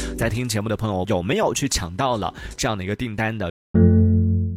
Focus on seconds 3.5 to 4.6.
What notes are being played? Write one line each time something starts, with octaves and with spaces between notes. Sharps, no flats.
F#2 F3 A3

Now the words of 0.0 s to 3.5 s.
在听节目的朋友有没有去抢到了这样的一个订单的？